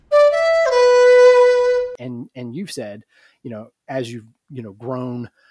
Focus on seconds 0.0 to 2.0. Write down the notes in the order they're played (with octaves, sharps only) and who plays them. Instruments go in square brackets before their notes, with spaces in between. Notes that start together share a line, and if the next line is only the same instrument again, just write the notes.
[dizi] D5
E5
C5
B4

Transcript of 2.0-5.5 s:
And and you've said, you know, as you've you know grown